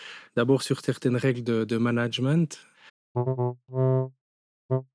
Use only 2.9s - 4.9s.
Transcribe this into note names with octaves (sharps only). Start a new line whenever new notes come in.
B2
C3
B2
C3
C3